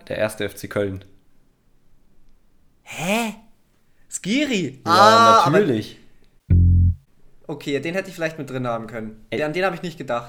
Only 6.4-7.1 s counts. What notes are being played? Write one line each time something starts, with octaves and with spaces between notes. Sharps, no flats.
F1